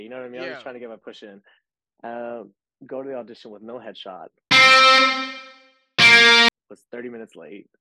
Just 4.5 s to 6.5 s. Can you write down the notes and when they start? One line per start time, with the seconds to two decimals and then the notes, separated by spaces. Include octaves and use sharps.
4.52 C4
6.00 A#3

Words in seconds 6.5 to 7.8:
Was thirty minutes late.